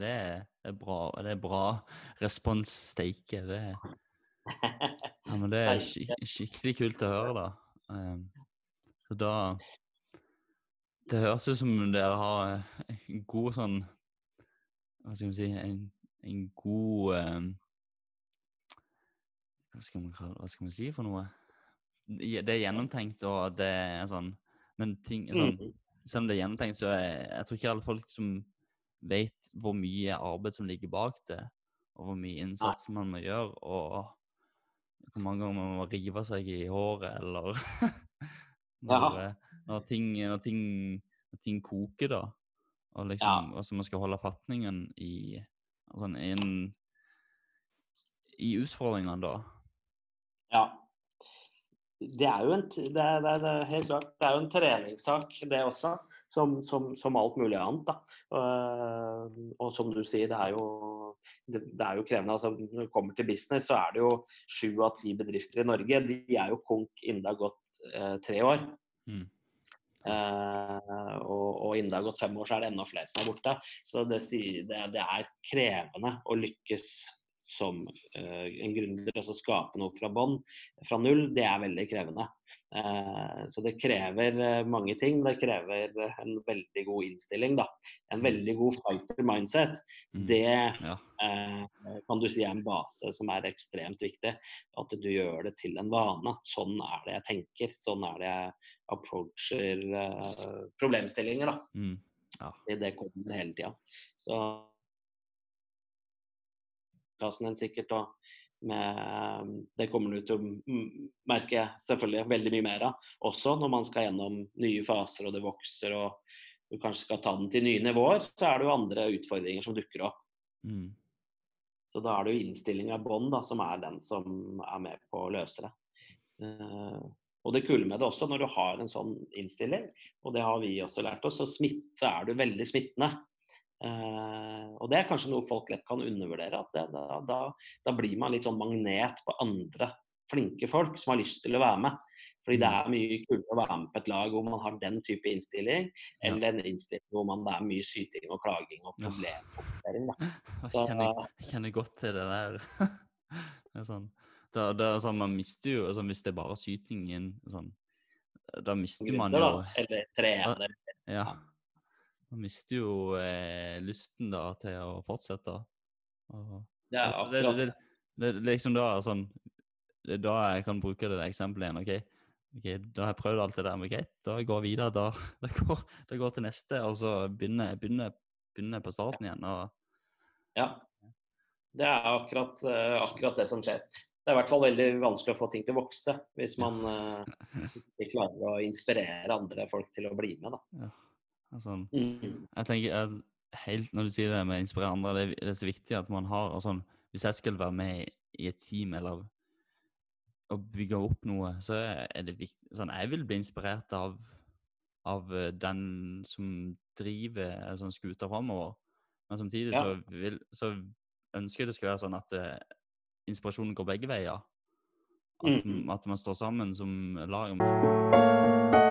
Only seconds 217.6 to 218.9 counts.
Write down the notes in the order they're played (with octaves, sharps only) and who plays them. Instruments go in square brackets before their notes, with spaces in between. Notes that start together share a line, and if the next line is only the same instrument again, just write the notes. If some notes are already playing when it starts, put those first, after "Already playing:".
Already playing: [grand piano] A2 F#3
A3
A#3 C#5 F5
A#3
A3 D#5 F#5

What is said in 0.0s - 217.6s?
Det er, det er bra, det er bra respons. Steike. Det ja, men det er skik skikkelig kult å høre, da. Um, så da Det høres ut som dere har en god sånn Hva skal vi si en en god um, hva, skal man, hva skal man si for noe? Det er gjennomtenkt, og det er sånn Men ting sånn, mm. selv om det er gjennomtenkt, så er jeg tror ikke alle folk som vet hvor mye arbeid som ligger bak det, og hvor mye innsats man må gjøre, og hvor mange ganger man må rive seg i håret, eller når, ja. når, ting, når, ting, når, ting, koker, da. Og liksom, ja. altså man skal holde fatningen i Altså inn i utfordringene da? Ja. Det er jo en, det er, det er, helt klart, det er jo en treningssak, det også. Som, som, som alt mulig annet. Da. Og, og, som du sier, det er jo, det, det er jo krevende. Altså, når det kommer til business, så er det jo sju av ti bedrifter i Norge. De er jo konk innen det har gått eh, tre år. Mm. Uh, og, og, innen det har gått fem år, så er det enda flere som er borte. Så det, det, det er krevende å lykkes som uh, en gründer. Altså skape noe fra bånn, fra null, det er veldig krevende. Uh, så det krever uh, mange ting. Det krever en veldig god innstilling. Da. En veldig god fighter mindset. Mm. Det ja. kan du si er en base som er ekstremt viktig. At du gjør det til en vane. Sånn er det jeg tenker. Sånn er det jeg approacher problemstillinger. Da. Mm. Ja. Det kommer hele tida. Så podkasten din sikkert. og med, det kommer du til å merke selvfølgelig veldig mye mer av. Også når man skal gjennom nye faser og det vokser og du kanskje skal ta den til nye nivåer, så er det jo andre utfordringer som dukker opp. Mm. Så da er det jo innstillinga i bånn som er den som er med på å løse det. Uh, og det kule med det også, når du har en sånn innstilling, og det har vi også lært oss, så, smitt, så er du veldig smittende. Uh, og det er kanskje noe folk lett kan undervurdere. at det, da, da, da, blir man litt sånn magnet på andre flinke folk som har lyst til å være med. Fordi det Mm. er mye kulere å være med på et lag hvor man har den type innstilling, Ja. enn en innstilling hvor man, det er mye syting og klaging og problemfokusering. Jeg kjenner, godt til det der. det er sånn, da, da, sånn Man mister jo altså, Hvis det er bare sytingen sånn, Da mister man jo Eller trener. Ja. Man mister jo eh, lysten da til å fortsette. Og, Det er akkurat det, det, det, det, liksom da sånn Det er da jeg kan bruke det eksempelet igjen. OK, da har jeg prøvd alt det der, men greit, da går jeg videre. Da, da, går, da går jeg til neste, og så begynner begynner, begynner på starten igjen. og Ja. Det er akkurat, eh, akkurat det som skjer. Det er i hvert fall veldig vanskelig å få ting til å vokse hvis man uh, ikke klarer å inspirere andre folk til å bli med. Da. ja, altså. Jeg tenker jeg, helt Når du sier det med å inspirere andre, det, det er så viktig at man har sånn, Hvis jeg skal være med i et team eller å bygge opp noe, så er det viktig sånn, Jeg vil bli inspirert av, av eh, den som driver en sånn skuta framover. Men samtidig Ja. så, vil, så ønsker jeg det skal være sånn at eh, inspirasjonen går begge veier. At, mm. at man står sammen som lag.